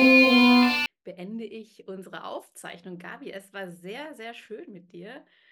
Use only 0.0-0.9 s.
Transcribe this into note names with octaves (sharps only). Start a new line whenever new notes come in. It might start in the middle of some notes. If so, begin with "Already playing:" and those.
Already playing: C4 F4
B3
D4